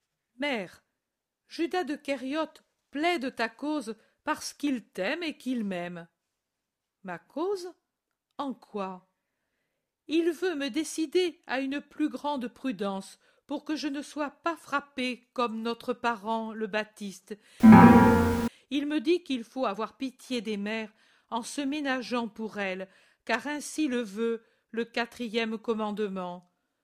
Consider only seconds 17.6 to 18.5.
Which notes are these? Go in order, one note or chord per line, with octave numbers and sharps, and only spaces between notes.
A2
F2
A#3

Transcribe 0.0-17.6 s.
Mère, Judas de Kériote plaide ta cause parce qu'il t'aime et qu'il m'aime. Ma cause? En quoi? Il veut me décider à une plus grande prudence pour que je ne sois pas frappé comme notre parent le Baptiste.